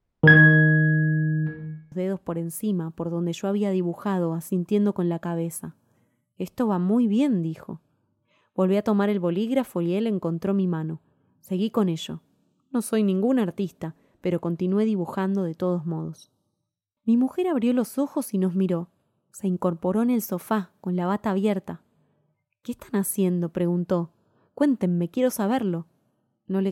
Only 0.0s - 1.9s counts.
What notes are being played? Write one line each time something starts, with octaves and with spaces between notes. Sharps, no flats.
D#3 G#6